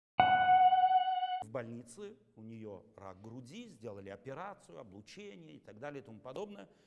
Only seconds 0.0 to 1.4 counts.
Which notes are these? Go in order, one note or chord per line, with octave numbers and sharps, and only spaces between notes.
F#5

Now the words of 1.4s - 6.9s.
в больнице, у нее рак груди, сделали операцию, облучение и так далее и тому подобное.